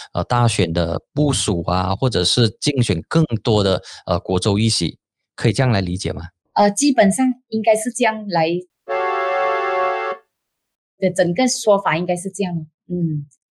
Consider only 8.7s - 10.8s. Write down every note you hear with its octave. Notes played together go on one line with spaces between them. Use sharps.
F#4 G4 A4 C#5 F5 A5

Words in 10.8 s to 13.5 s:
的，整个说法应该是这样。嗯